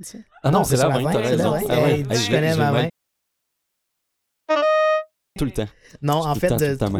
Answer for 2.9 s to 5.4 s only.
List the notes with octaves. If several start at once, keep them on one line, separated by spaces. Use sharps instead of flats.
D#4
D4
D#5